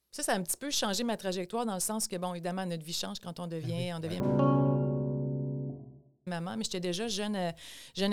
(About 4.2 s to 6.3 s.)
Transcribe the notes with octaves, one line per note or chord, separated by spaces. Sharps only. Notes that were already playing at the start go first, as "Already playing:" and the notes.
Already playing: C#2 B2 G3
C#4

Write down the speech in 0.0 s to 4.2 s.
Ça, ça a un petit peu changé ma trajectoire dans le sens que, bon, évidemment, notre vie change quand on devient, on devient